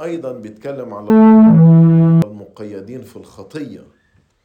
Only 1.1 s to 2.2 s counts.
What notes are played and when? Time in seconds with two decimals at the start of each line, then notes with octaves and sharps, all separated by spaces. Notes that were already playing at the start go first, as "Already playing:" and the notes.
Already playing: A3
1.53 E3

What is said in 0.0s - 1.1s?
أيضا بيتكلم على